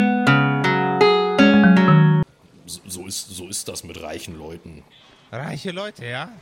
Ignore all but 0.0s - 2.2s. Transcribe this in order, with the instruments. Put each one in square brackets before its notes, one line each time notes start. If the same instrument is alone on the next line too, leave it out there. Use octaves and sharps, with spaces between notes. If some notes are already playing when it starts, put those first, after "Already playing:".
Already playing: [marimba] G#3 [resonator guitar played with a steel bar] B3
[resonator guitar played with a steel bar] C#3
F#3
G#4
[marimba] G#3 [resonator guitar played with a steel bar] C#4
[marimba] G#3
F#3
[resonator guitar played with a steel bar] F#3
[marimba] D#3